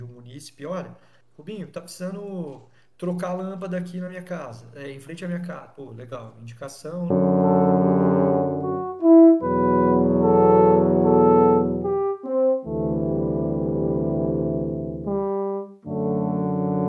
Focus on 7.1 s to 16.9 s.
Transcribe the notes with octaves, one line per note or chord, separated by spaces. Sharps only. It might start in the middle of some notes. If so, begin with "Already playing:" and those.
Already playing: F#2 D3 F#3
A4
G4
F#4
E4
E2 B2 F#3 B4
A4
A4
G4
C4
D2 C3 E3 A3
G3
G3
F#2 D3 F#3 A3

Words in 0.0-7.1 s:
um munícipe. Olha, Rubinho, tá precisando trocar a lâmpada aqui na minha casa, é, em frente à minha casa. Pô, legal, indicação